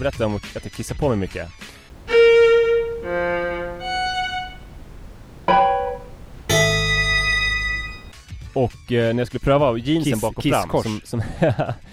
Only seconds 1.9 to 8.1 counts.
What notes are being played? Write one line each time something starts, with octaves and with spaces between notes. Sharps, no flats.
A#4
F3
F#5
B4 C#5 G5 B5
G#1 A4 E5 D#6 B6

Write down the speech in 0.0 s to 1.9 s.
berättade om att jag kissade på mig mycket.